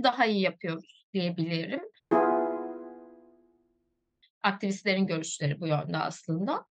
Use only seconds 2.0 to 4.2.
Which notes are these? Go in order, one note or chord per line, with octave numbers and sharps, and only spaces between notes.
B3 E4 F4 G#4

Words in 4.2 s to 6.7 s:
aktivistlerin görüşleri bu yönde aslında.